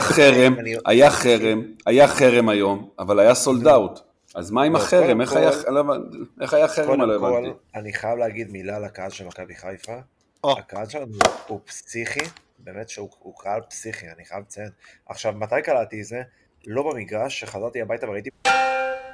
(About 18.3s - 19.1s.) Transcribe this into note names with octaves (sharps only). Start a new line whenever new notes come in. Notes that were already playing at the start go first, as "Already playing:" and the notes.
C4 A5 F6